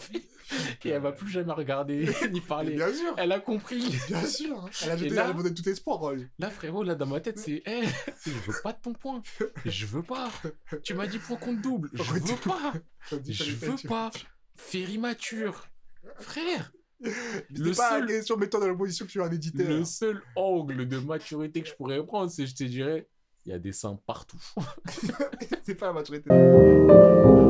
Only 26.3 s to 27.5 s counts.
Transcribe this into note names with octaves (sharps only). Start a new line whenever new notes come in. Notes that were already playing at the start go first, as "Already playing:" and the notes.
Already playing: C3 F3 D#5
D#2 D#3 G3
A2 F3 G#3 D5
C2 C3 E3 G#3